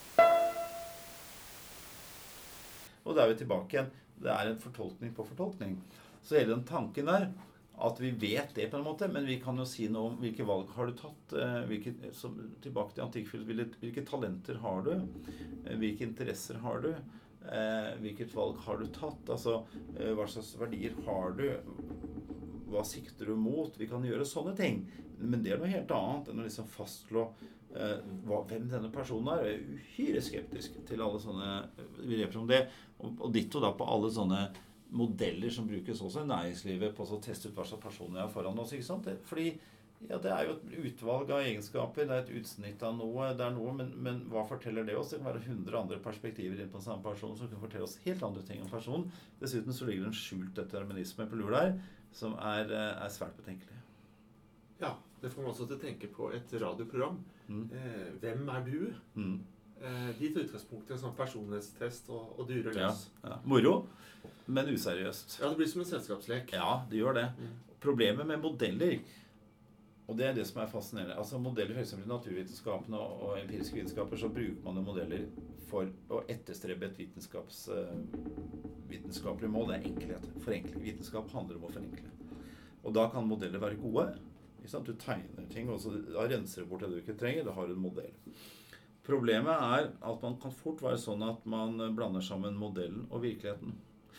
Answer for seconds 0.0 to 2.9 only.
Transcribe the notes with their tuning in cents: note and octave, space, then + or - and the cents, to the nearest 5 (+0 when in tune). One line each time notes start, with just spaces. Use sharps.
E5 +45